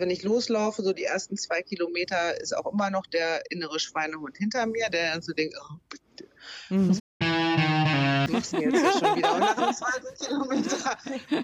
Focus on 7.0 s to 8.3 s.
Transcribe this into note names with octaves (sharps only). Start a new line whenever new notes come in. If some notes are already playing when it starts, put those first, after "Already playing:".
E3
D#3
D#3
C#3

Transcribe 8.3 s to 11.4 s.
machst du jetzt schon wieder? Und nach dem zweiten Kilometer